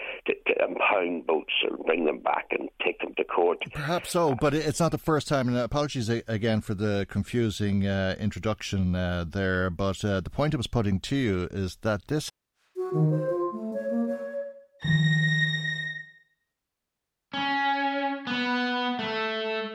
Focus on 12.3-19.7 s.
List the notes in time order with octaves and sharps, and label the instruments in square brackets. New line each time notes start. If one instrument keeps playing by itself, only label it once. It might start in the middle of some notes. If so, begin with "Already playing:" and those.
[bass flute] F#4
D#3
C5
F4
A3
C#5
A#3
C#5
[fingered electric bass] D#3 F3 [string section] A#6
[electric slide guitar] C#4
B3
A3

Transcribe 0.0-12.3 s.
to, to, impound boats or bring them back and take them to court. Perhaps so, but it's not the first time, and apologies again for the confusing uh, introduction uh, there, but uh, the point I was putting to you is that this